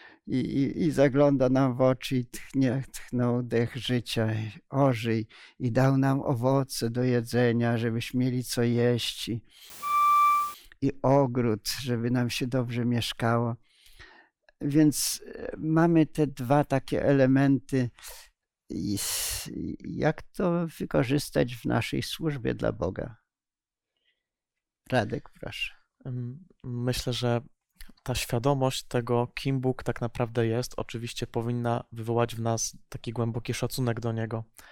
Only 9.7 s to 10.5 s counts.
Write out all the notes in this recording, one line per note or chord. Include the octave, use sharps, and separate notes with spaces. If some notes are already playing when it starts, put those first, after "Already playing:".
D6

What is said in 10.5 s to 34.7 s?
i ogród, żeby nam się dobrze mieszkało. Więc e, mamy te dwa takie elementy. I jak to wykorzystać w naszej służbie dla Boga? Radek, proszę. Myślę, że ta świadomość tego, kim Bóg tak naprawdę jest, oczywiście powinna wywołać w nas taki głęboki szacunek do Niego,